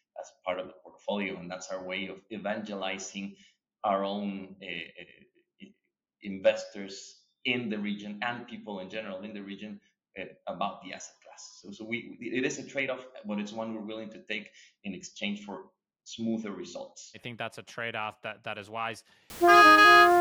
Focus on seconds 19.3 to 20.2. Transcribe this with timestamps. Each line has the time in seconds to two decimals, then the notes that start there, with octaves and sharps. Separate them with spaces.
19.41 F4
19.48 G#4
19.63 D#4
19.77 G#4
19.84 F4